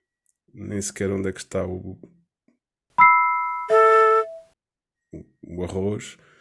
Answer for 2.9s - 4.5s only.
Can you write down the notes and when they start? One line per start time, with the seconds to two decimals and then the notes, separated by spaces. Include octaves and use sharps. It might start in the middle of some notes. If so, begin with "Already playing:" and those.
2.98 B5 E6 C7
3.70 A4 E5